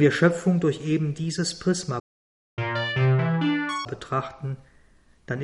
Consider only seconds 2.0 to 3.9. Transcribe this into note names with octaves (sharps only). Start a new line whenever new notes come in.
A#2
D5
C3
E3
D4
C#6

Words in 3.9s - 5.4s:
betrachten, dann